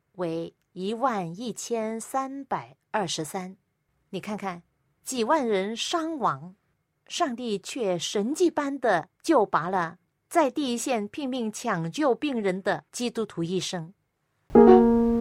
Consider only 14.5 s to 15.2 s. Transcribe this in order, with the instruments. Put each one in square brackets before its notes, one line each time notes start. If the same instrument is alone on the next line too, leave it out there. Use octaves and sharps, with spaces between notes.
[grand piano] A#3 [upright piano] G#4
[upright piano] F#4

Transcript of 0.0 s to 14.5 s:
为一万一千三百二十三。你看看，几万人伤亡，上帝却神迹般的救拔了在第一线拼命抢救病人的基督徒医生。